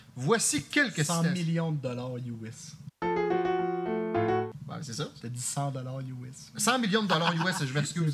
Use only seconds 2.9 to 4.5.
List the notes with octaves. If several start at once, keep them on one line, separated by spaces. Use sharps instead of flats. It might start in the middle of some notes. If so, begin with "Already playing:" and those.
F3 A4
G#4
F3 F#4
F#4
F3
A3
A2 F4
F#4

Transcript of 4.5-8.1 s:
Ouais, c'est ça. T'as dit 100 dollars US. 100 millions de dollars US, je m'excuse.